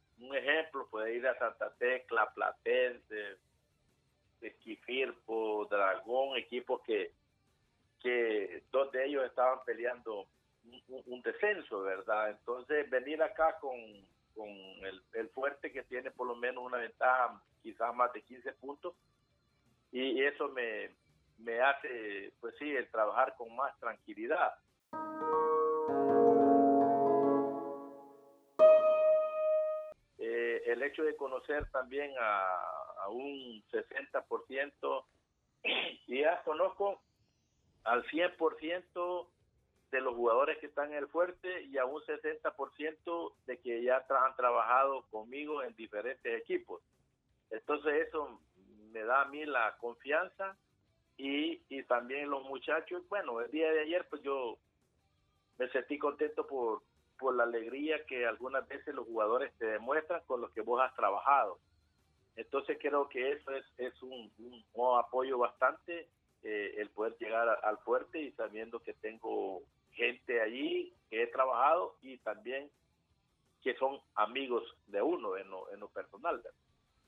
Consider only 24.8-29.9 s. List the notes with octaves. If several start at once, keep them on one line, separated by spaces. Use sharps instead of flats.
D#4
A#4
C#6
C#3
A#2
A4
C#3
C#3
E4
C#4
D#5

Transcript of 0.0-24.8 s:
un ejemplo, puede ir a Santa Tecla, Platense, Esquifirpo, Dragón, equipos que que dos de ellos estaban peleando un, descenso, ¿verdad? Entonces, venir acá con, con el, fuerte que tiene por lo menos una ventaja quizás más de 15 puntos, y eso me, me hace, pues sí, el trabajar con más tranquilidad.